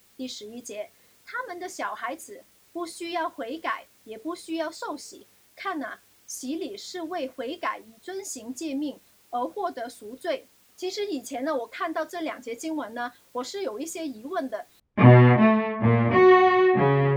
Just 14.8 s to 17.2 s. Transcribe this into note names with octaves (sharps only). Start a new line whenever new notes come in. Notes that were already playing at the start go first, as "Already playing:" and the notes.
B2
A3
A#2
F#4
C#3